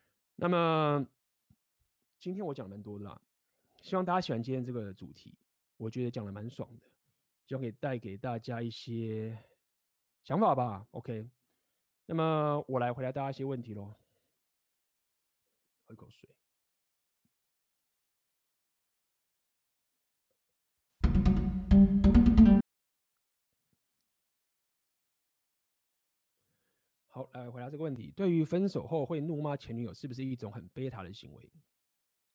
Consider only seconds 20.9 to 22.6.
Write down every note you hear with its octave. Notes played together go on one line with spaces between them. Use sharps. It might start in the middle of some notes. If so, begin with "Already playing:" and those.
E3
F#3
F#3
F#3
G3
G3
B3
B3
A3
G3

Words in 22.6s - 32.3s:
好，来回答这个问题：对于分手后会怒骂前女友，是不是一种很贝塔的行为？